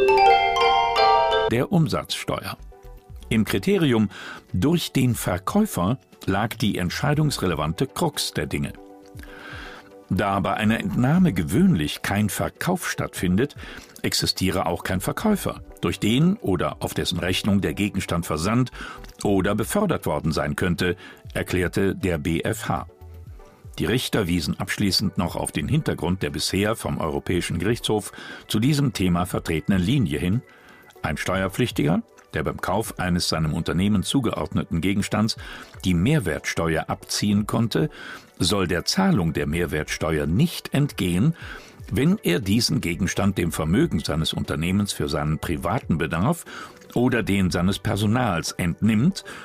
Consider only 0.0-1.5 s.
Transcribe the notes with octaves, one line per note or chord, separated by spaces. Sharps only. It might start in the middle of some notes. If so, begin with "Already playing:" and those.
Already playing: G4 C5
A5
G5
A#4 F5
C6
A#4 F5 G5 A#5
A4 C5 E5 G5 A#5 D6
A4 C5